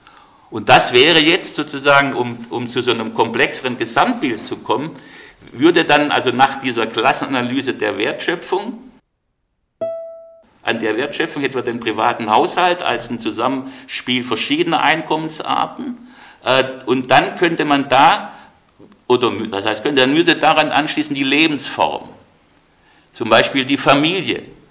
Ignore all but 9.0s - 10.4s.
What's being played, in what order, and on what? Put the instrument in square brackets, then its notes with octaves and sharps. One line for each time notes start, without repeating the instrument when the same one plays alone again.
[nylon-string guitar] E5